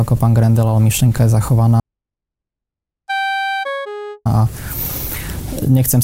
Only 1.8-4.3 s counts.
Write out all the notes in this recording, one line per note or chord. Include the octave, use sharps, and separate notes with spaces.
G5
C#5
G#4